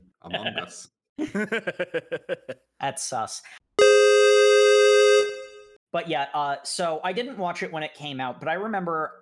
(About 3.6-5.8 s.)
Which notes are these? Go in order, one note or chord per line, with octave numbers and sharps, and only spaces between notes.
G#4 C5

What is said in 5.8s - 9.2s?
But yeah, uh, so I didn't watch it when it came out, but I remember